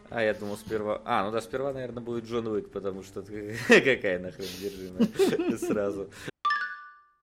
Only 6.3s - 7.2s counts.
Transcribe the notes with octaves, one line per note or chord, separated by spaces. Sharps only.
D6
A6
G#6
F#6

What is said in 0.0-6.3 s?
А, я думал сперва... А, ну да, сперва, наверное, будет Джон Уик, потому что какая нахрен держимая сразу.